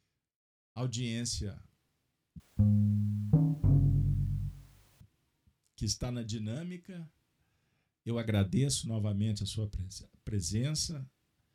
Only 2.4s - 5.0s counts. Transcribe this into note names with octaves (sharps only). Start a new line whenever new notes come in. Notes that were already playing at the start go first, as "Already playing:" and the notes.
G#2
D#3 C#4
G1 C#3